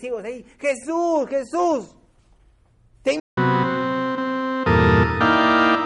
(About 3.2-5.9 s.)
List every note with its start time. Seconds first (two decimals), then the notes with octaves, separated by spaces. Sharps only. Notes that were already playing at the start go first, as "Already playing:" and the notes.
3.37 C3 F#3 B3
3.63 C4
4.18 C4
4.66 E2 G2 A#2 A4 A#4 D#6
5.21 A#3 D#4 E4 D5 F5 G5